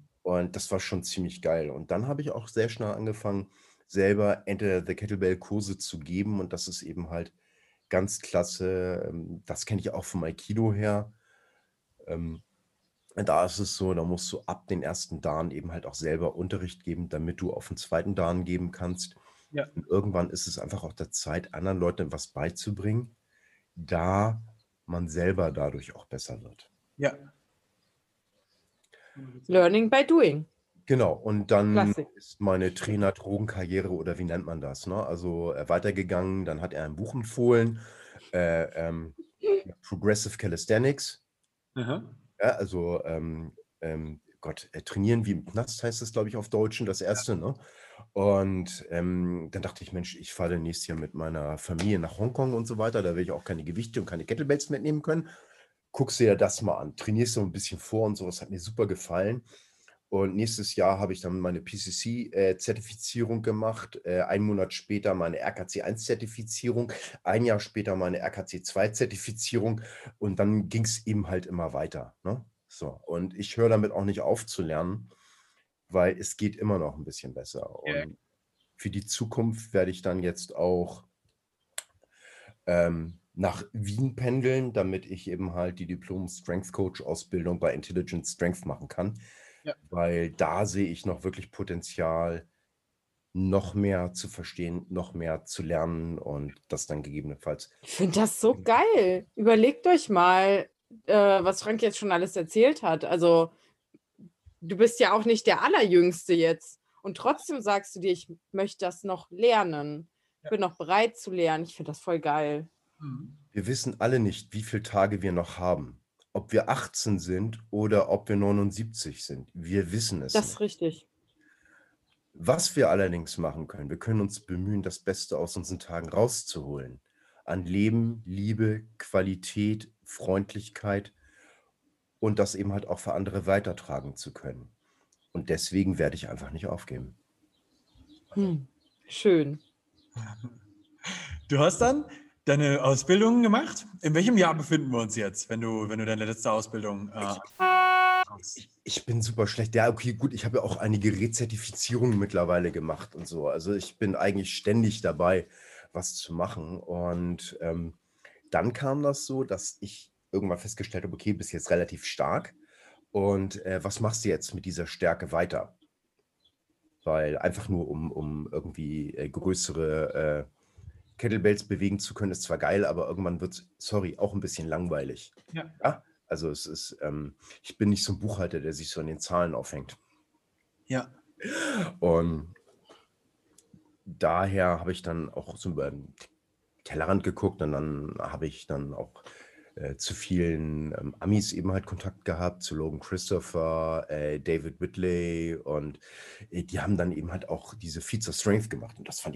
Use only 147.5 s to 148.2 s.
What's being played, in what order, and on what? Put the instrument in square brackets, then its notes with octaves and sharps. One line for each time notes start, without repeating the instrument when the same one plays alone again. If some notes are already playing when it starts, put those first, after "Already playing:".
[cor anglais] F#4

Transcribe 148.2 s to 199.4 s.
ich, ich, ich, bin super schlecht. Ja, okay, gut. Ich habe ja auch einige Rezertifizierungen mittlerweile gemacht und so. Also ich bin eigentlich ständig dabei, was zu machen. Und ähm, dann kam das so, dass ich irgendwann festgestellt habe, okay, bist jetzt relativ stark. Und äh, was machst du jetzt mit dieser Stärke weiter? Weil einfach nur, um, um irgendwie äh, größere äh, Kettlebells bewegen zu können, ist zwar geil, aber irgendwann wird es, sorry, auch ein bisschen langweilig. Ja. ja? Also es ist, ähm, ich bin nicht so ein Buchhalter, der sich so an den Zahlen aufhängt. Ja. Und daher habe ich dann auch so über den Tellerrand geguckt und dann habe ich dann auch äh, zu vielen ähm, Amis eben halt Kontakt gehabt, zu Logan Christopher, äh, David Whitley und äh, die haben dann eben halt auch diese Feats of Strength gemacht und das fand